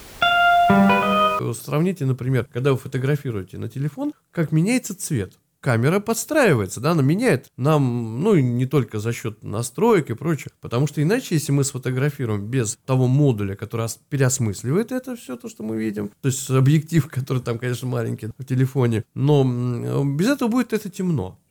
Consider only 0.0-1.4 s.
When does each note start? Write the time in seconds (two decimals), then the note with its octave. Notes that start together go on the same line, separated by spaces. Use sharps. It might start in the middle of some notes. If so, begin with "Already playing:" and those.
0.22 F5
0.70 G3
0.89 B4
1.03 D#5